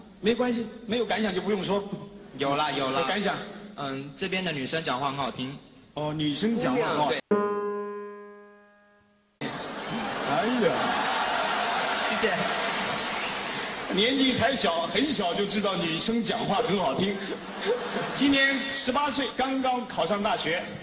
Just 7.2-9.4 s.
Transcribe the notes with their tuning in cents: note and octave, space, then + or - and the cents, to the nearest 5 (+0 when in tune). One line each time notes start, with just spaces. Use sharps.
G#3 -20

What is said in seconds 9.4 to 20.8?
对。哎呀，谢谢。年纪才小，很小就知道女生讲话很好听。今年十八岁，刚刚考上大学。